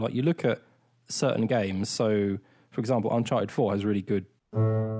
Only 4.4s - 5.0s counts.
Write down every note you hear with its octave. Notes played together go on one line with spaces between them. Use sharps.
A2